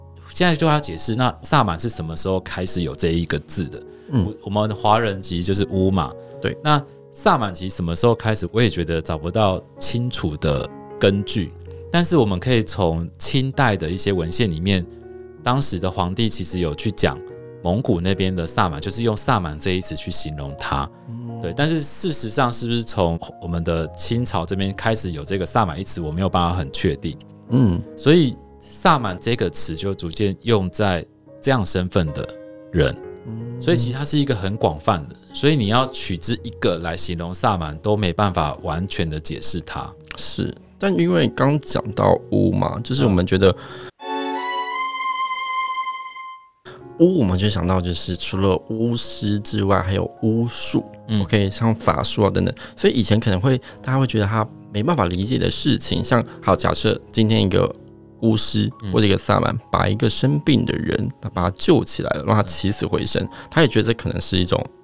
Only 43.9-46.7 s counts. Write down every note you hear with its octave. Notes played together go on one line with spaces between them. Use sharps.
C#4 F#4 A4 A5
B5
C6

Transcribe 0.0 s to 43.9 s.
现在就要解释，那萨满是什么时候开始有这一个字的？嗯，我们华人其实就是巫嘛。对，那萨满其实什么时候开始？我也觉得找不到清楚的根据，但是我们可以从清代的一些文献里面，当时的皇帝其实有去讲。蒙古那边的萨满就是用萨满这一词去形容它，嗯、对。但是事实上，是不是从我们的清朝这边开始有这个萨满一词，我没有办法很确定。嗯，所以萨满这个词就逐渐用在这样身份的人。所以其实它是一个很广泛的，所以你要取之一个来形容萨满都没办法完全的解释它。是，但因为刚讲到巫嘛，就是我们觉得